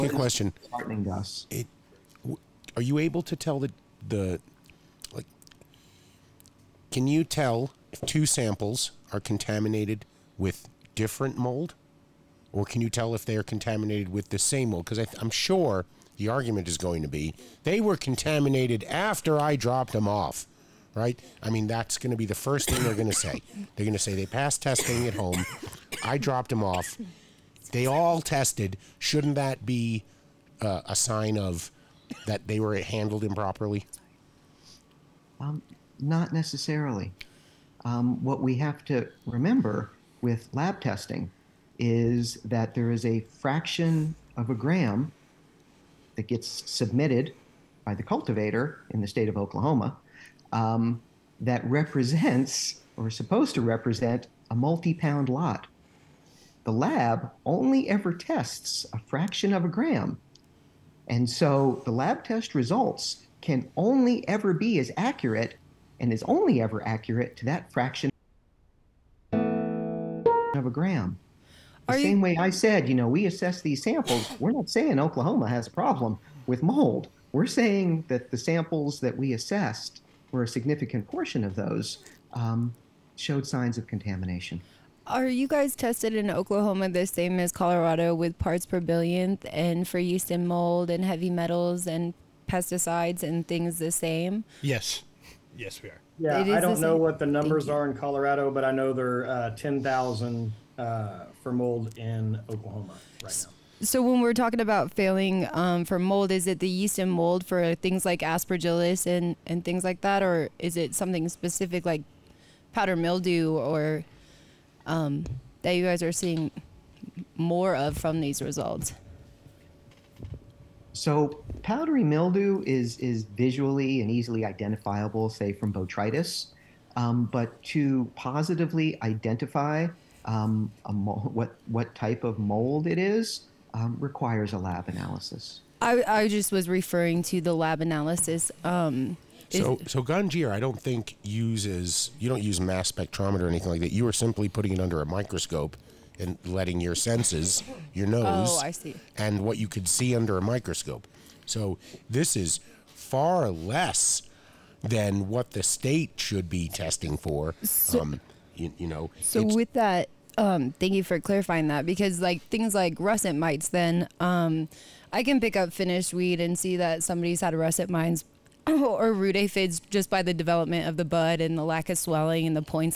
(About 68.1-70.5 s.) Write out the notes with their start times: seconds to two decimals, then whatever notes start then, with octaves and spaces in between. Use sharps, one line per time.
69.32 E3 A3 B3
70.26 A#4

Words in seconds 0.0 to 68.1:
you a question. Heartening to us. It, w- are you able to tell the the like? Can you tell if two samples are contaminated with different mold, or can you tell if they are contaminated with the same mold? Because I'm sure the argument is going to be they were contaminated after I dropped them off, right? I mean that's going to be the first thing they're going to say. They're going to say they passed testing at home. I dropped them off. They all tested. Shouldn't that be uh, a sign of that they were handled improperly? Um, not necessarily. Um, what we have to remember with lab testing is that there is a fraction of a gram that gets submitted by the cultivator in the state of Oklahoma um, that represents or is supposed to represent a multi pound lot. The lab only ever tests a fraction of a gram. And so the lab test results can only ever be as accurate and is only ever accurate to that fraction